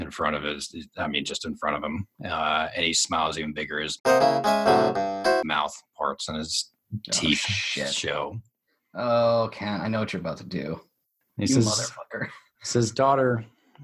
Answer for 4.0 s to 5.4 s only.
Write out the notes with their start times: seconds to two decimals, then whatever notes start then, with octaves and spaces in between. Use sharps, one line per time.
4.05 C3 A#4 C5 D#5 F5 F#5
4.21 C#3 A#3 E4
4.44 G#3 C#4 E5 G#5
4.66 C2 A2 D3 F#3 G3 B5
4.96 G2
5.25 E4 F#4 C5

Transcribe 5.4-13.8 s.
mouth parts and his Oh, teeth shit. show. Oh, Ken, I know what you're about to do. He you says, motherfucker. says daughter